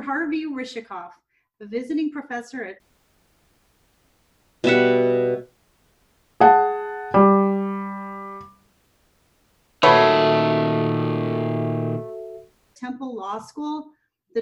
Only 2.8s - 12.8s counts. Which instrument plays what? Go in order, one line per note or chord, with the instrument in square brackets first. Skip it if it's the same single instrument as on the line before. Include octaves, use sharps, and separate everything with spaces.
[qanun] B2 G3 E5 F#5
[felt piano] G#4 F#5 A5
G3
[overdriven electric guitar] A#2 D#3 [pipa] A3 B3 C#5 [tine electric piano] F#4 A4 E5